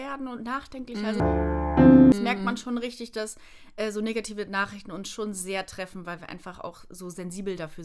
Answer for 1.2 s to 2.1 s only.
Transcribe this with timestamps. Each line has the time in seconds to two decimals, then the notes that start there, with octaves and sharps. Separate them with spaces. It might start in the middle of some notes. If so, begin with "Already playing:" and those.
Already playing: D2 D3 F3 D4
1.77 E2 D3 F3 C4